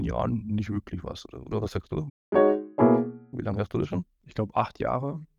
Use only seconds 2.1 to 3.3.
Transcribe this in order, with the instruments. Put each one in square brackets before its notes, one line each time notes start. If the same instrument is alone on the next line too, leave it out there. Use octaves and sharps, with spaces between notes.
[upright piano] G#3 D#4 F#4 C#5
B2 A#3 E4 G#4 C#5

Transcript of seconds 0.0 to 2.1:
Jahren nicht wirklich was. Oder, oder was sagst du?